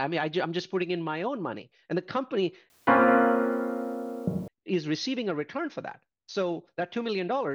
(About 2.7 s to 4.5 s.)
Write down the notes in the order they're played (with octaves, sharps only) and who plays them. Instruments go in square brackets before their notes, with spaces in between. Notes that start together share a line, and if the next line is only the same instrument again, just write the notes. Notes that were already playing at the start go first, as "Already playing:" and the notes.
[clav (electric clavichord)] A#3 C4 C#4 F4 B4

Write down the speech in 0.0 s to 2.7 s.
I mean, I, am just putting in my own money. And the company